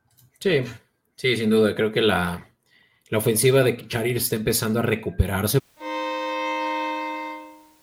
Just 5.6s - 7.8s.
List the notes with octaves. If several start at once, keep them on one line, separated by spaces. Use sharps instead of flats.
D#4 C5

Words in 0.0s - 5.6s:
Sí, sí, sin duda. Creo que la, ofensiva de Charir está empezando a recuperarse.